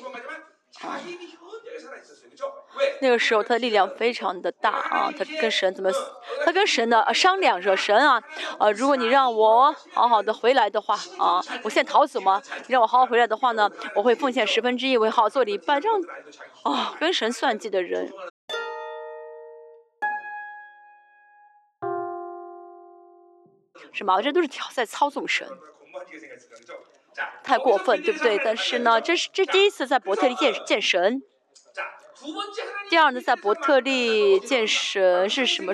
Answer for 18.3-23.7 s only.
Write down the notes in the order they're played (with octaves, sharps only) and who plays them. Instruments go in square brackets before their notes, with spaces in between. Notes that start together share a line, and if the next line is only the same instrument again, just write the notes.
[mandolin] A#4 D#5 A5
[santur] G#5
[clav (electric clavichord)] F4 G4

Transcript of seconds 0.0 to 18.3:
那个时候他的力量非常的大啊，他跟神怎么，他跟神呢商量着神啊，啊如果你让我好好的回来的话啊，我现在逃走吗？你让我好好回来的话呢，我会奉献十分之一，为好做礼拜，这样啊跟神算计的人